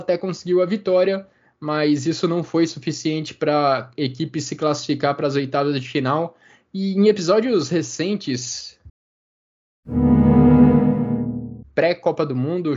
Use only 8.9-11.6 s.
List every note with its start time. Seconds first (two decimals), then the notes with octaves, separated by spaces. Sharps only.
9.89 D#2 A#2 D3 G#3 A#3 B3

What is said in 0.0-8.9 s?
até conseguiu a vitória, mas isso não foi suficiente para a equipe se classificar para as oitavas de final. E em episódios recentes,